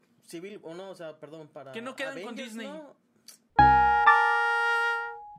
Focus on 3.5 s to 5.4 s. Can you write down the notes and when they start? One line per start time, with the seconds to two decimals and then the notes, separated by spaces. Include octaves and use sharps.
3.59 C2 A#4 G#5
4.06 A#4 A5 D6 A6